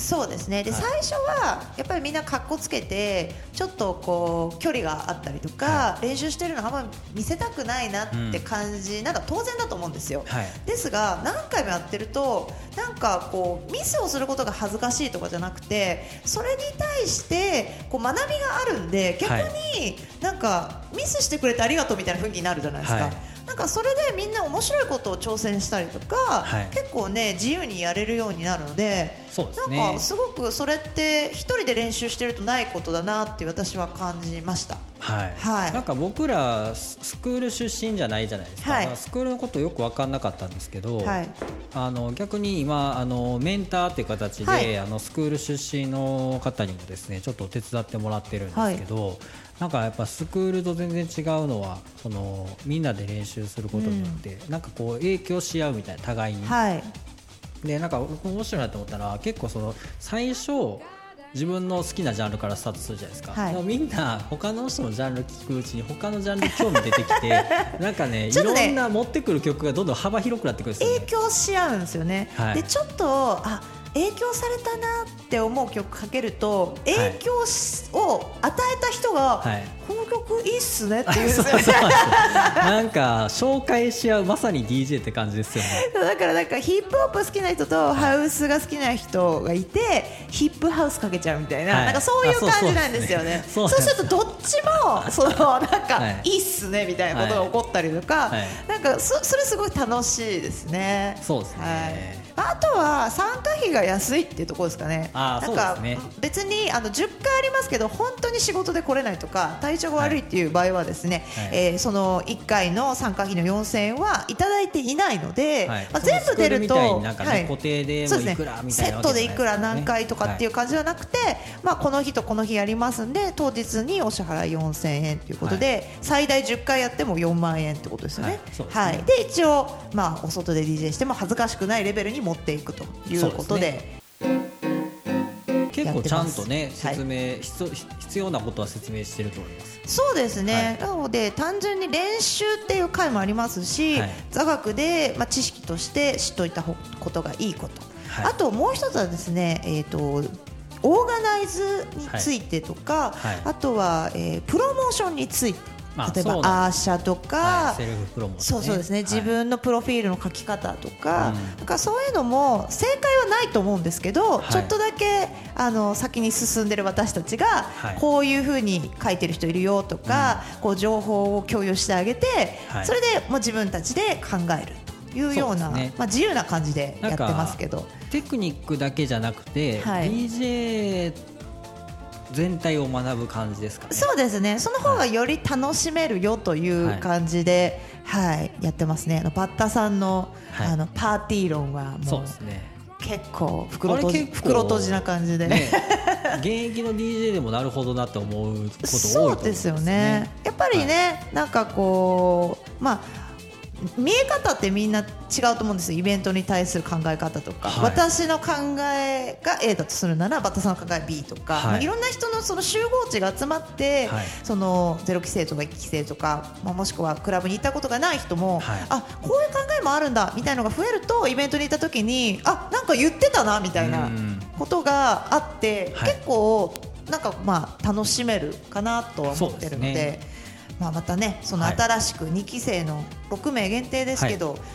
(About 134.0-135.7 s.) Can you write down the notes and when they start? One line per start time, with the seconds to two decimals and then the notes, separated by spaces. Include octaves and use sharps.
134.21 D#3 F#3 C4 F4
134.62 D#3 F#3 C4 F4
135.05 G#2 F3 C4 D#4
135.48 F3 C4 D#4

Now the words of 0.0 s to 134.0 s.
そうですね。で、はい。最初はやっぱりみんなかっこつけてちょっとこう距離があったりとか、は練習してるのあんま見せたくないなって感じ、なんか当然だと思うんですよ、はい。ですが何回もやってるとなんかこうミスをすることが恥ずかしいとかじゃなくてそれに対対してこう学びがあるんで逆になんかミスしてくれてありがとうみたいな雰囲気になるじゃないですか、はい。なんかそれでみんな面白いことを挑戦したりとか、はい。結構ね自由にやれるようになるのでそうですね。なんかすごくそれって一人で練習してるとないことだなって私は感じました。はい、はい。なんか僕らススクール出身じゃないじゃないですか、はい。スクールのことよく分かんなかったんですけど、はい。あの逆に今あのメンターっていう形で、はい。あのスクール出身の方にもですねちょっと手伝ってもらってるんですけど、なんかやっぱスクールと全然違うのはそのみんなで練習することによって、なんかこう影響し合うみたいな互いに。はい。でなんか面白いなと思ったのは結構その最初自分の好きなジャンルからスタートするじゃないですか、はい。みんな他の人のジャンル聞くうちに他のジャンル興味出てきてなんかねねろんな持ってくる曲がどんどん幅広くなってくるんですよ、ね、影響し合うんですよね、はい。でちょっとあ影響されたなって思う曲かけると影響し、を与えた人が、はい。この曲いいっすねって言う。んですよねそうそう。なんか紹介し合うまさに DJ って感じですよね。だからなんかヒップホップ好きな人とハウスが好きな人がいてヒップハウスかけちゃうみたいな,、はい。なんかそういう感じなんですよね。そうするとどっちもそのなんか、はい。い、いっすねみたいなことが起こったりとか、はい。なんかそそれすごい楽しいですね。そうですね。はい。まああとは参加費が安いっていうところですかね。なんかそうですね。別にあの10回ありますけど本当に仕事で来れないとか体調が悪いっていう場合はですね、はい。えーその1回の参加費の4000円はいただいていないので、はい。まあ、全部出るとねはい。固定でそうですね。セットでいくら何回とかっていう感じじゃなくて、まあ、この日とこの日やりますんで当日にお支払い4000円ということで、最大10回やっても4万円ってことですよね。はい。そうですね。はい。で一応、まあ、お外で DJ しても恥ずかしくないレベルに持っていくということでね。